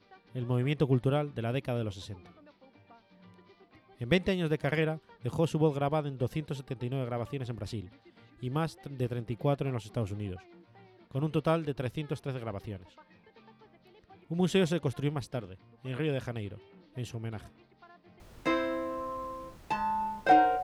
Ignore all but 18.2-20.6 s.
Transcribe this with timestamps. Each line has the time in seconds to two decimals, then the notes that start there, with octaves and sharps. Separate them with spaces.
18.46 C4 E4 C5
19.70 G#3 A5
20.26 D#4 A#4 C5 C#5 F#5